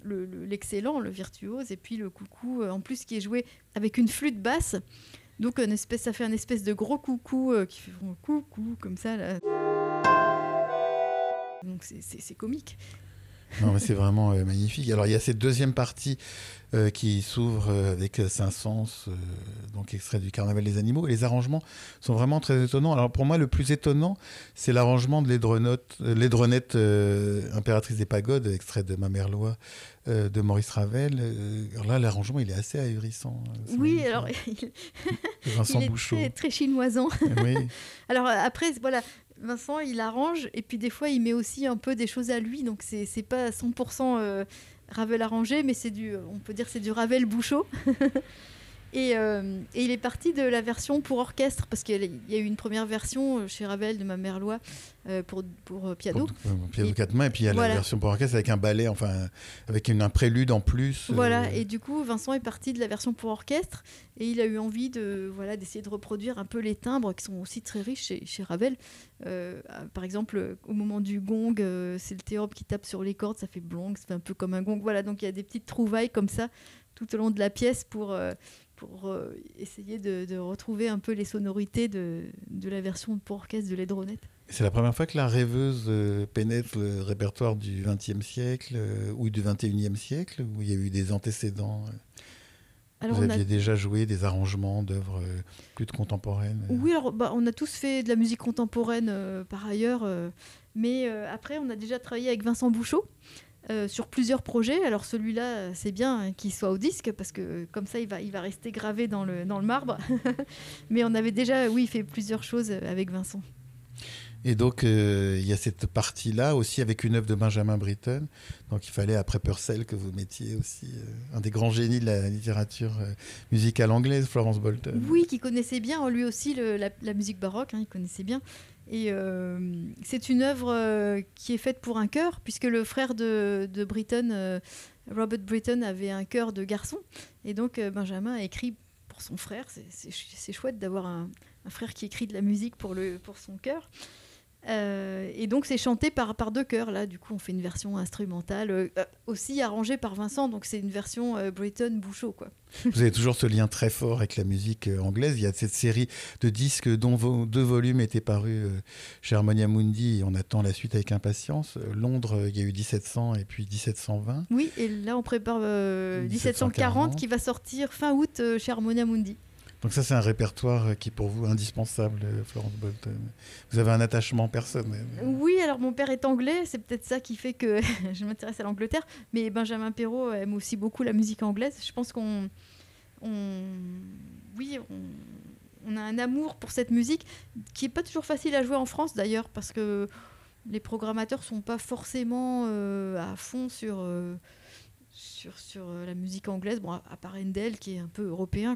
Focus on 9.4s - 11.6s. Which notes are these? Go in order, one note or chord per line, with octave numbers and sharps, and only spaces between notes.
D#3 F4 G4 G#4
C5 E5
G4 B4 F#5